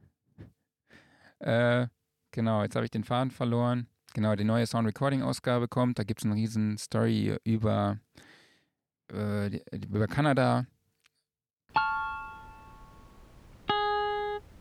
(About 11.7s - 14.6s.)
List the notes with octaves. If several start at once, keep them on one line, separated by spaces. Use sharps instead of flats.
A5 C#6 F6
G#4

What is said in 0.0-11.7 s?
äh, genau, jetzt habe ich den Faden verloren. Genau, die neue Sound Recording Ausgabe kommt. Da gibt es eine riesen Story über, äh, über Kanada.